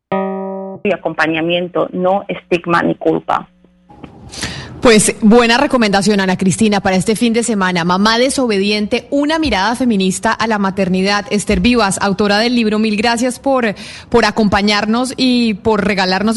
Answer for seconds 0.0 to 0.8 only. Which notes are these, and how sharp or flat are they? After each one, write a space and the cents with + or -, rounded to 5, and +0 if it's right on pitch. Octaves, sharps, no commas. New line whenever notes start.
G3 -35 D#5 +0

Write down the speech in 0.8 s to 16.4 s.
y acompañamiento, no estigma ni culpa. Pues buena recomendación, Ana Cristina, para este fin de semana. Mamá desobediente, una mirada feminista a la maternidad. Esther Vivas, autora del libro, mil gracias por, por acompañarnos y por regalarnos